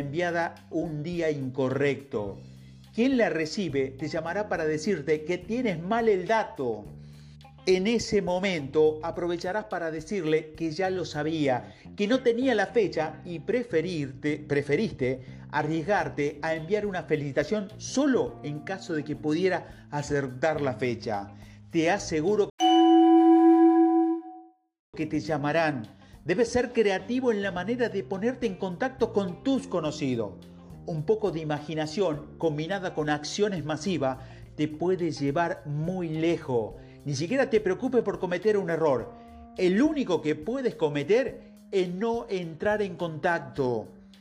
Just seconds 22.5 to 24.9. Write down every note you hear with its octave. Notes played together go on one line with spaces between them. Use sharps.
E4 F#5